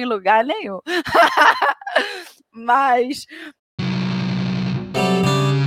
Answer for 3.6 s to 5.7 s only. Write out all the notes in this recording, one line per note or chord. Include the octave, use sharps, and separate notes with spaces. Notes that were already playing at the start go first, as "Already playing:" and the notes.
C2 F#3
C3 F#3 G3 A4
C#3 G3 D4